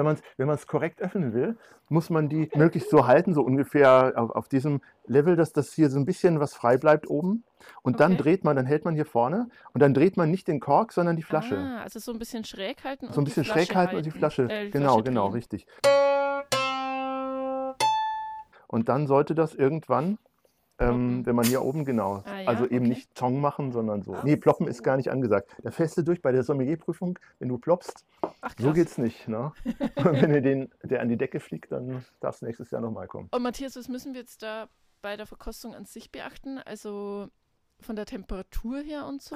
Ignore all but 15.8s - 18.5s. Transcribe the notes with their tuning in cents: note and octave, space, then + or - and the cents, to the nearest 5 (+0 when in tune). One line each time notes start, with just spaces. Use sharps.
C#4 +15
C4 +20
A5 -10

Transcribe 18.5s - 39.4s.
Und dann sollte das irgendwann, ähm, wenn man hier oben, genau, Ah, ja, also eben okay. nicht Tong machen, sondern so. Nee, ploppen ist gar nicht angesagt. Da fällst du durch bei der Sommelierprüfung, wenn du ploppst, Ach, so geht's nicht. Ne? Und wenn du den, der an die Decke fliegt, dann darfst du nächstes Jahr nochmal kommen. Und Matthias, was müssen wir jetzt da bei der Verkostung an sich beachten? Also von der Temperatur her und so?